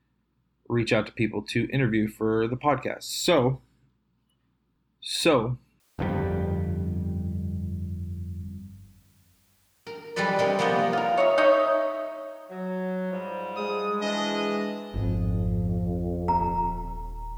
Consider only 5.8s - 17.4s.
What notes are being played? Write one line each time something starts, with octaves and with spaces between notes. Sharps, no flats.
G1 F2 D3 G3
A#4
G3 G#3 A4 B4 D5
C3 G3 G#3 A#4
F3 A#3 B3 G4 D#5
F4 A#4
C#5 D#5 E5
D#4 C#5 D#5 E5
F#3
G#2 F3 G3
G#3 D#6
E3 F3 D4 D#5
G#1 F2 B3
D#1 A#5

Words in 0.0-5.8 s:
reach out to people to interview for the podcast. So, so